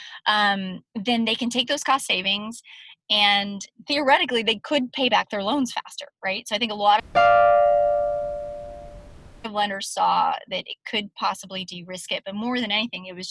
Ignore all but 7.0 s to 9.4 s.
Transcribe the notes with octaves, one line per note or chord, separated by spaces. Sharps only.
D5 F5 D6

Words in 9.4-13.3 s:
of lenders saw that it could possibly de-risk it but more than anything it was